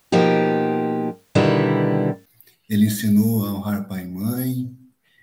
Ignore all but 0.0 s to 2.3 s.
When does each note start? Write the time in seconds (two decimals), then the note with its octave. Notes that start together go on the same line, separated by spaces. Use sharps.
0.12 B2 F3 A#3 D#4 G4
1.35 B2 D3 D#3 G3 E4 B4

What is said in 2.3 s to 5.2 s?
ele ensinou a honrar pai e mãe.